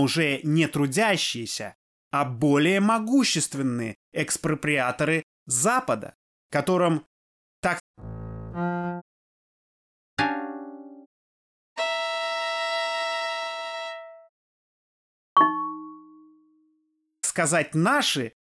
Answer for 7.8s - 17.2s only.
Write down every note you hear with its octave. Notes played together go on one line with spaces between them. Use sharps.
A1
F3
C#4 D4 F#4 G4 F5 G#5
E5 A#5
D#4 C#6